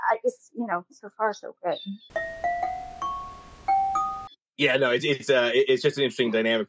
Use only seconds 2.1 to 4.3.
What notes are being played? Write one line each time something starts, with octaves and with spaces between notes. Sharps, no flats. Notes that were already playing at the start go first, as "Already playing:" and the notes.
E5
F5
F#5
C#6
G5
D#6